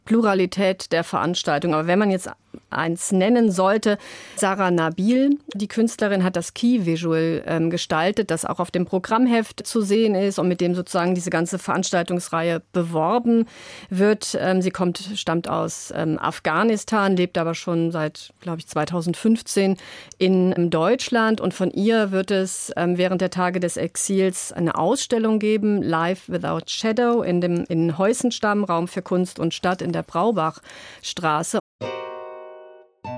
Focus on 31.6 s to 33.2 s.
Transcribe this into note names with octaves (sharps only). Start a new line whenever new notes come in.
F#4 G4 A4 A#4 C5 D#5
B2 A5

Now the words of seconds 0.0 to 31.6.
Pluralität der Veranstaltung. Aber wenn man jetzt eins nennen sollte. Sarah Nabil, die Künstlerin, hat das Key Visual ähm, gestaltet, das auch auf dem Programmheft zu sehen ist und mit dem sozusagen diese ganze Veranstaltungsreihe beworben wird. Ähm, sie kommt, stammt aus ähm, Afghanistan, lebt aber schon seit, glaube ich, 2015 in ähm, Deutschland und von ihr wird es ähm, während der Tage des Exils eine Ausstellung geben, Live Without Shadow in dem in Heusenstamm, Raum für Kunst und Stadt in der Braubachstraße